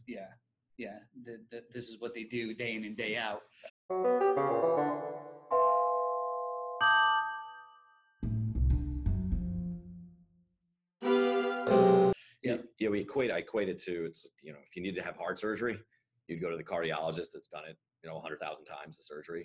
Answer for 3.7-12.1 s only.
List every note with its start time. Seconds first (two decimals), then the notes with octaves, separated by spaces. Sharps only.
3.90 F#3
4.04 B3
4.21 G4
4.37 C#3
4.50 A#2
4.62 E3
4.77 D3
5.51 B4 E5 F5 G#5 C6
6.81 A5 D6 D#6 G6 F#7
8.23 A2
8.55 C2
8.70 D3
9.06 F#2
9.32 F3
11.03 B3 G4 F5
11.67 B1 C3 G#3